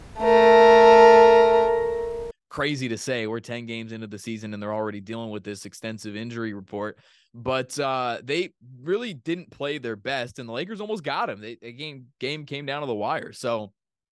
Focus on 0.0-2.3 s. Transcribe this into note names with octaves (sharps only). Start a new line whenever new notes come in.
A3 A#4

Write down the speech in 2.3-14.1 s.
crazy to say. We're 10 games into the season and they're already dealing with this extensive injury report. But uh, they really didn't play their best, and the Lakers almost got them. They, the game game came down to the wire. So